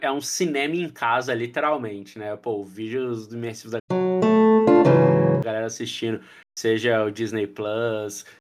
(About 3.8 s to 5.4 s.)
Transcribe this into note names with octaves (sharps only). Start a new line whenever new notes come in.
F#3
A3
D4 F4
G#2 C#3 E3 F#3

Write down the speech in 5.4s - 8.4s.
galera assistindo, seja o Disney Plus,